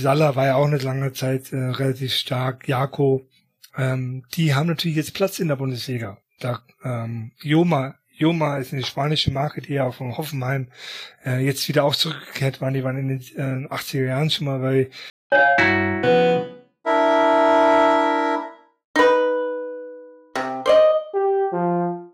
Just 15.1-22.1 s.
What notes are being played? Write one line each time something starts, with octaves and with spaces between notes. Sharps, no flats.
C#5 F5 G#5
G2 E4 F#4 A#5
C#3 F3 B3
D4 E4 A#4 E5
D#4 B4
C3
C5 D5 D#5
G4
F3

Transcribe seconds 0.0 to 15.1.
Salah war ja auch eine lange Zeit äh, relativ stark. Jako, ähm, die haben natürlich jetzt Platz in der Bundesliga. Da ähm, Joma, Joma ist eine spanische Marke, die ja von Hoffenheim äh, jetzt wieder auch zurückgekehrt waren. Die waren in den äh, 80er Jahren schon mal bei